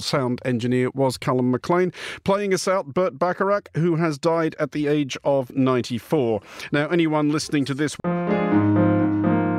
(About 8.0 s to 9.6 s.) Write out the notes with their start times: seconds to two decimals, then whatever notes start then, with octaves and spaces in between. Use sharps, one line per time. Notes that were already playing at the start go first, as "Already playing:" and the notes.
8.04 F3
8.27 G#3 D4 G#4
8.52 G#2
8.76 F3 C4
9.00 G#2
9.24 F3 A#3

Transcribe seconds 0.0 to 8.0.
sound engineer was Callum McLean. Playing us out, Burt Bacharach, who has died at the age of 94. Now, anyone listening to this